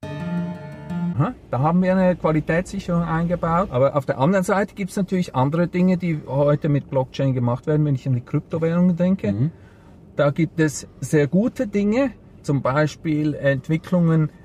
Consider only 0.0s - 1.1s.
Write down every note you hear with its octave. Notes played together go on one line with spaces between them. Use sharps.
D3 D#5
F3
D3
D3
D2
F3